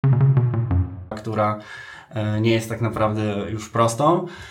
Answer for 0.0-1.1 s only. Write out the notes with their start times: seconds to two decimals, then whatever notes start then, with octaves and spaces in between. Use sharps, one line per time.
0.04 C#3
0.13 B2
0.20 C#3
0.37 B2
0.53 A#2
0.70 F#2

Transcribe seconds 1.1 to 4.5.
która e, nie jest tak naprawdę już prostą.